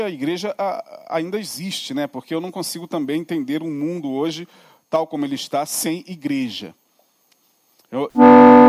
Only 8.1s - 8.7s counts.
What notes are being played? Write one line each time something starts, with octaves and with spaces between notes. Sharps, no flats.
B3 D4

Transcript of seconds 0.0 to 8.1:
a igreja ainda existe, né? Porque eu não consigo também entender um mundo hoje tal como ele está sem igreja. Eu,